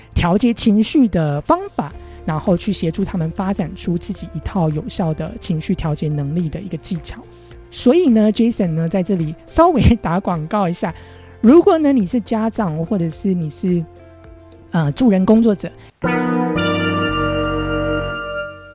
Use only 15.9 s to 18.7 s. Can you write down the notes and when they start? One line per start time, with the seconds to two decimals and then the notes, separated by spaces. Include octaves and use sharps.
16.04 F3 B3 D#4 A#4
16.56 G2 F3 D5 F6
17.09 F#1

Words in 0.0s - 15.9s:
调节情绪的方法，然后去协助他们发展出自己一套有效的情绪调节能力的一个技巧。所以呢，Jason 呢在这里稍微打广告一下，如果呢你是家长，或者是你是。呃，助人工作者，